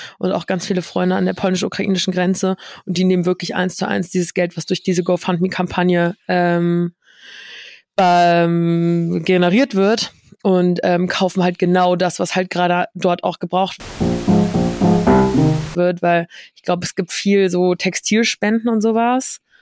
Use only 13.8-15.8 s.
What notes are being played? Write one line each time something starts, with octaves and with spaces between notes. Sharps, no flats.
A#1
G#2 F3 G#3
A#1
G#2 F3 G#3
C2
C3 D#3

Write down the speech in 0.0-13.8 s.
und auch ganz viele Freunde an der polnisch-ukrainischen Grenze. Und die nehmen wirklich eins zu eins dieses Geld, was durch diese GoFundMe-Kampagne ähm, ähm, generiert wird und ähm, kaufen halt genau das, was halt gerade dort auch gebraucht